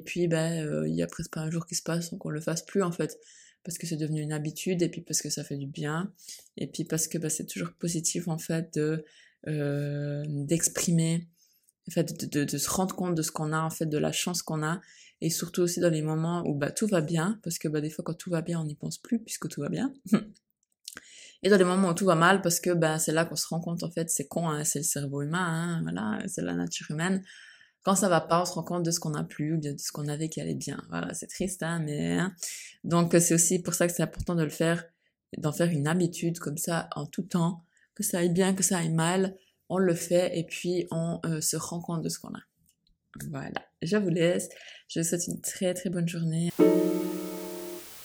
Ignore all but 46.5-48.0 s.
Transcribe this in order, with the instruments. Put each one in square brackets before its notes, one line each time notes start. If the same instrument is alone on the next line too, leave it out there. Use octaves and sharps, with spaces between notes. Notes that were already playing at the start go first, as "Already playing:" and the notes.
[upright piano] F3 F#3 D#4 A4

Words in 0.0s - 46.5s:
puis bah, il y a presque pas un jour qui se passe sans qu'on le fasse plus en fait, parce que c'est devenu une habitude, et puis parce que ça fait du bien, et puis parce que bah, c'est toujours positif en fait de d'exprimer en fait, de, de, se rendre compte de ce qu'on a, en fait, de la chance qu'on a, et surtout aussi dans les moments où bah, tout va bien, parce que bah, des fois quand tout va bien, on n'y pense plus, puisque tout va bien. et dans les moments où tout va mal, parce que bah, c'est là qu'on se rend compte, en fait, c'est con, hein, c'est le cerveau humain, hein, voilà, c'est la nature humaine. Quand ça va pas, on se rend compte de ce qu'on a plus, ou bien de ce qu'on avait qui allait bien. Voilà, c'est triste, hein, mais... Hein. Donc c'est aussi pour ça que c'est important de le faire, d'en faire une habitude comme ça en tout temps, que ça aille bien, que ça aille mal, on le fait et puis on euh, se rend compte de ce qu'on a. voilà, je vous laisse. Je vous souhaite une très très bonne journée,